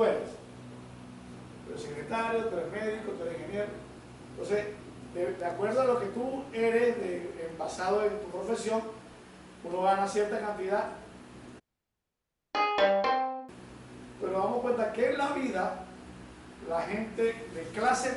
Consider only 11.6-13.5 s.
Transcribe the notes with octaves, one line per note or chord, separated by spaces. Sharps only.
G#4
G3
C4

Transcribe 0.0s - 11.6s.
eres. Tú eres secretario, tú eres médico, tú eres ingeniero. Entonces, de, acuerdo a lo que tú eres, de, basado en tu profesión, uno gana cierta cantidad.